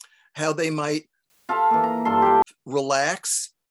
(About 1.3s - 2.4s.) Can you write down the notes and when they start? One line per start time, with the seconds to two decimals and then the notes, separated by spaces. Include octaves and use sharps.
1.49 F4 A4 E5 F5
1.71 E3 A#3
1.84 A#5
2.05 G2 F4 A4 C6
2.22 G4 A4 F5 G5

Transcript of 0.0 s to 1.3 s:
how they might